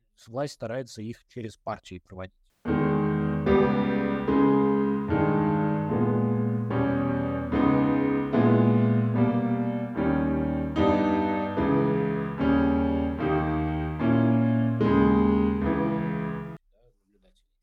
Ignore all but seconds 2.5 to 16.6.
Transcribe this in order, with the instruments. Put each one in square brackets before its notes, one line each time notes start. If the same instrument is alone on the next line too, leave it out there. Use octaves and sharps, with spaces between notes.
[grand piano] E2 D#3 G#3
C#2 C#3 G3 B3 G4
C#2 C#3 G#3
G2 D#3 G#3
A#2 G#3 B3
E2 B2 G3 C#4
C#2 C#3 G#3 B3 D#4
A#2 G#3 B3 E4
B2 G3 A#3
D#2 D#3 G3 C#4
G2 G3 B3 D#4
C#2 C#3 E3
D#2 C#3 G3 C#4
D#2 D#3 A#3 D#4 G4
A#2 A#3 C#4 E4
D#2 C#3 G#3
C#2 C#3 E3